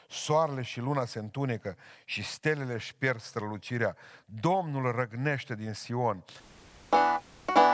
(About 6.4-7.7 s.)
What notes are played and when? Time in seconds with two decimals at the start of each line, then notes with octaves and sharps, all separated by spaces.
6.93 E3 B3 D4
7.48 F#4
7.56 E3 B3 D4 E4